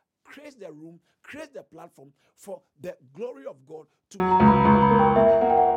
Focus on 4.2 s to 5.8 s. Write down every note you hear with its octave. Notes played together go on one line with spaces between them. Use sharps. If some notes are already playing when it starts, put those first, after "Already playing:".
Already playing: F#3
A#5
C#2
B5
C#2 A#5
B5
A#3
G5
A#3 E5
A#3 F#5
G5
F#5